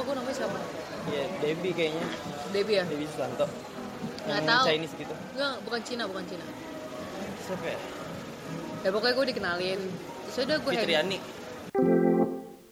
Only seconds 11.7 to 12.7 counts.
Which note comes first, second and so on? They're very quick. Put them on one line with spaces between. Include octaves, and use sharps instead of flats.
G4 C4 F3 A3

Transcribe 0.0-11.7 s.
gue namanya siapa Iya, Debbie kayaknya. Debbie ya Debbie Susanto. Nggak tahu. Chinese gitu. enggak bukan Cina bukan Cina Siapa ya? ya pokoknya gue dikenalin terus udah gue Fitriani.